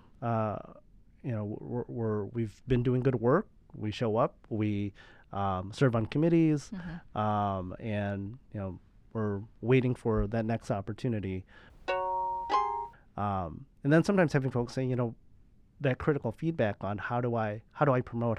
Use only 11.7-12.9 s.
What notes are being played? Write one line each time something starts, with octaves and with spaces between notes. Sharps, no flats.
F#4 C#5 A#5
G4 G#4 C6